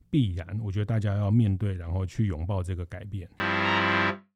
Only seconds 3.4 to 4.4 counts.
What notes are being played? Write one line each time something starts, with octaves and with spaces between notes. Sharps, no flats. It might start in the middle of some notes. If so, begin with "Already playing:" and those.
Already playing: G2 F3 C4 E4
A#5